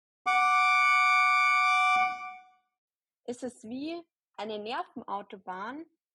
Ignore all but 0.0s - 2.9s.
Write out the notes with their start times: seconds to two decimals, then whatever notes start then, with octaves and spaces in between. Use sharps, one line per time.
0.27 F#5 D6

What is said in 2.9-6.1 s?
ist es wie eine Nervenautobahn,